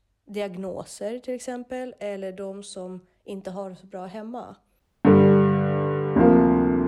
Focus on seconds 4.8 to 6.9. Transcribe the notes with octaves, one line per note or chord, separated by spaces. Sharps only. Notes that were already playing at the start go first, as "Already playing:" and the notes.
G2 D3 G3
D2 C3 F3 A#3